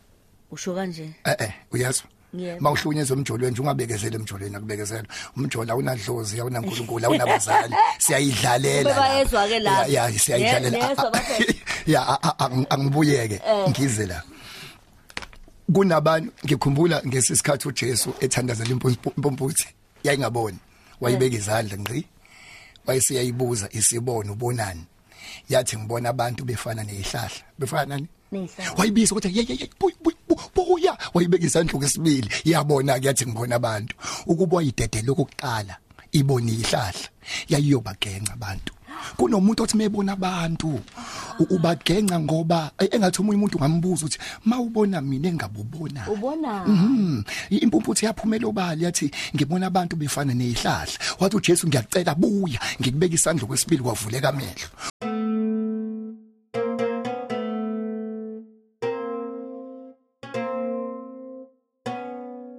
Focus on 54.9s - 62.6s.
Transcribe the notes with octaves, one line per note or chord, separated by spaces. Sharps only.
A3 B3
A#3 C4
A#3 C4
B3 C#4
A3 B3
A#3 C4
C#4
A#3 C4
B3 C#4